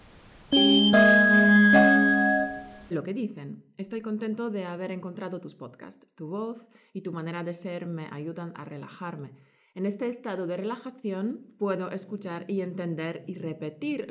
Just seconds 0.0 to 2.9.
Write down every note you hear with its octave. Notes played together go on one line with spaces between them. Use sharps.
G#3 C#4 G4 G7
A#3 D#5 E5 G#6
C#4 D#5 F#5